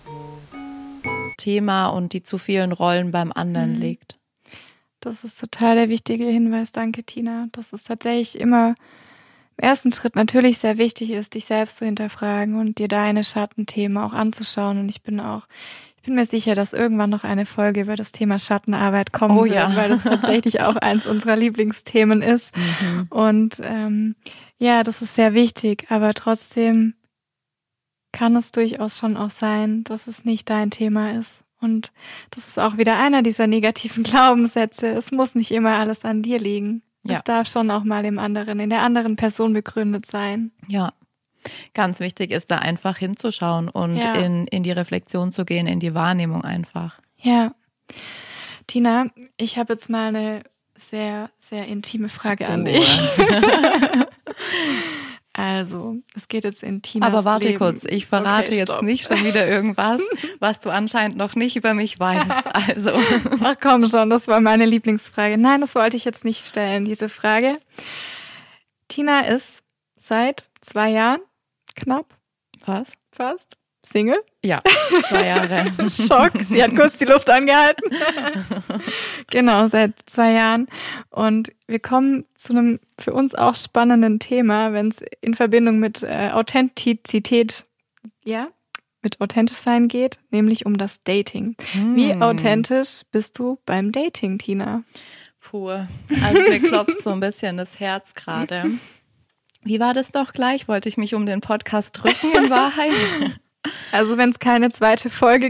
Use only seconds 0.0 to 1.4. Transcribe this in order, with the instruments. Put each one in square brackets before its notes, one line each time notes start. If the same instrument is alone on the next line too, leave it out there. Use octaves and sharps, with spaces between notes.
[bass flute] D3 [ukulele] A#4
[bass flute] C#4 [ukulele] G#4 F#5
[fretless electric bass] G2 C3 B3 [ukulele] D#4 G#5 B5 [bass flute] A4 [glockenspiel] C#7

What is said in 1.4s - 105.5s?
Thema und die zu vielen Rollen beim anderen mhm. liegt. Das ist total der wichtige Hinweis, danke Tina. Dass es tatsächlich immer im ersten Schritt natürlich sehr wichtig ist, dich selbst zu hinterfragen und dir deine Schattenthemen auch anzuschauen. Und ich bin auch bin mir sicher, dass irgendwann noch eine Folge über das Thema Schattenarbeit kommen oh, wird, ja. weil das tatsächlich auch eins unserer Lieblingsthemen ist. Mhm. Und ähm, ja, das ist sehr wichtig, aber trotzdem kann es durchaus schon auch sein, dass es nicht dein Thema ist. Und das ist auch wieder einer dieser negativen Glaubenssätze. Es muss nicht immer alles an dir liegen. Ja. Es darf schon auch mal im anderen, in der anderen Person begründet sein. Ja, Ganz wichtig ist da einfach hinzuschauen und ja. in, in die Reflexion zu gehen, in die Wahrnehmung einfach. Ja. Tina, ich habe jetzt mal eine sehr, sehr intime Frage an oh. dich. also, es geht jetzt in Tinas Aber warte Leben. kurz, ich verrate okay, jetzt nicht schon wieder irgendwas, was du anscheinend noch nicht über mich weißt. Also. Ach komm schon, das war meine Lieblingsfrage. Nein, das wollte ich jetzt nicht stellen, diese Frage. Tina ist seit zwei Jahren knapp. Was? Fast. Single? Ja, zwei Jahre. Schock, sie hat kurz die Luft angehalten. genau, seit zwei Jahren. Und wir kommen zu einem für uns auch spannenden Thema, wenn es in Verbindung mit äh, Authentizität, ja, mit authentisch sein geht, nämlich um das Dating. Hm. Wie authentisch bist du beim Dating, Tina? Puh, also mir klopft so ein bisschen das Herz gerade. Wie war das doch gleich? Wollte ich mich um den Podcast drücken in Wahrheit? Also wenn es keine zweite Folge